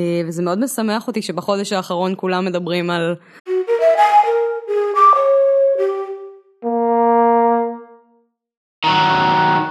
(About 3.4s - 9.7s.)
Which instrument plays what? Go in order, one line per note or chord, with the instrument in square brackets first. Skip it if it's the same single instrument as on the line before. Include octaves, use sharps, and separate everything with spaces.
[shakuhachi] F#4
A#4
E5
G#5
A#4
G#4
D6
C#5
G4
[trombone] A#3
[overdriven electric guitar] D#3 F#3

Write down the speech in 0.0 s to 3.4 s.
וזה מאוד משמח אותי שבחודש האחרון כולם מדברים על